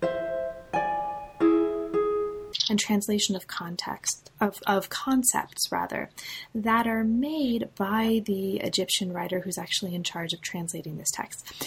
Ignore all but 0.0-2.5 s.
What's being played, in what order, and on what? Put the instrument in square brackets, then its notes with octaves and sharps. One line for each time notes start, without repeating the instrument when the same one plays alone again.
[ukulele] C5 E5
D5 G#5
E4 G#4
G#4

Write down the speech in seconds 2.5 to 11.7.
and translation of context of, of concepts rather that are made by the Egyptian writer who's actually in charge of translating this text.